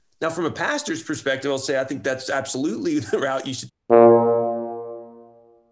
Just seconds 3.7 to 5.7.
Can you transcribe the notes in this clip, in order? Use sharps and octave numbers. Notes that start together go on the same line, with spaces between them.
A#2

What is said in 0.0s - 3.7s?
Now, from a pastor's perspective, I'll say I think that's absolutely the route you should